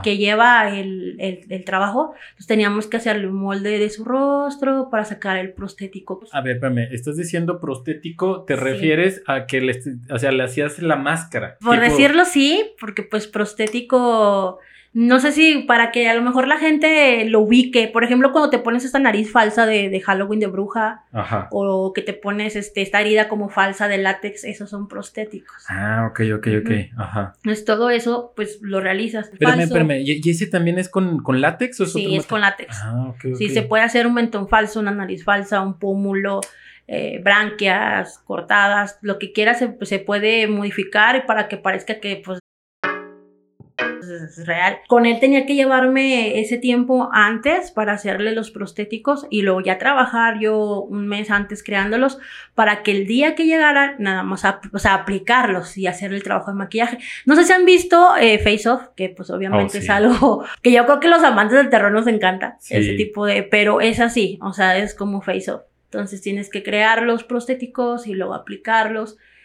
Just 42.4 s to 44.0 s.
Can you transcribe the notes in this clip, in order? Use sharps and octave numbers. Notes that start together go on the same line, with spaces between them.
F#3 D4 G#4
A#3 D#4 F#4 B4 D#5